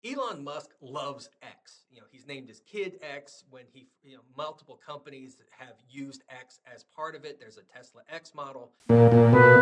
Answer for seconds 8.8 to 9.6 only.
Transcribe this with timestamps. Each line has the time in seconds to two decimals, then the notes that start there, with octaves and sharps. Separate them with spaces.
8.89 A#2 A#3
9.12 A#2
9.33 B2 B4